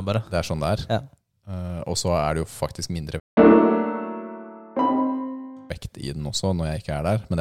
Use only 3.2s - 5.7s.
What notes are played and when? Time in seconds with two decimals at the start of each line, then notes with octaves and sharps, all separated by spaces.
3.37 F#3 A3 A#3 D4 E4 F#4
4.76 C4 B5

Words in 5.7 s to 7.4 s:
vekt i den også, når jeg ikke er der. Men